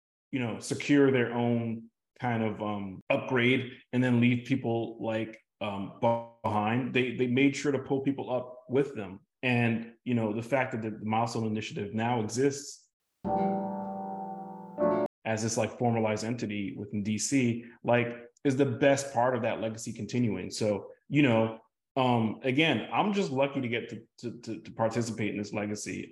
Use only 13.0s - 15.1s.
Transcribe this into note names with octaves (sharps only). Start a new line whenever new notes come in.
A#1 A2 E3 G3
A#2 F#3 A3 D4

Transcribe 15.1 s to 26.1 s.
as this like formalized entity within DC, like is the best part of that legacy continuing. So, you know, um, again, I'm just lucky to get to, to, to, to participate in this legacy.